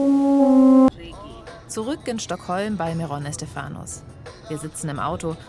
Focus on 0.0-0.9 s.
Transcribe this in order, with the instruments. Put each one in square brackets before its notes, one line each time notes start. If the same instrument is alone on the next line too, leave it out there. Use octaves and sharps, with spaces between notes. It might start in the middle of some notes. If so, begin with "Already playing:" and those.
Already playing: [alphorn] C#4
C4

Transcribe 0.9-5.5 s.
Zurück in Stockholm bei Miron Estefanos. Wir sitzen im Auto.